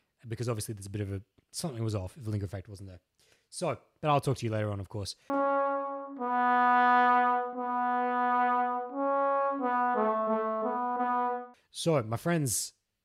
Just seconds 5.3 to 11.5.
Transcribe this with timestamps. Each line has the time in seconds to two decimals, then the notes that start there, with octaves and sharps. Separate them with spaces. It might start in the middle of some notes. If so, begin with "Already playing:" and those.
Already playing: C#4
6.19 B3
7.55 B3
8.92 C#4
9.60 B3
9.95 A3
10.29 A3
10.64 B3
10.98 B3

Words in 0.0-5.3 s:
because obviously there's a bit of a something was off if linger effect wasn't there. So, but I'll talk to you later on, of course.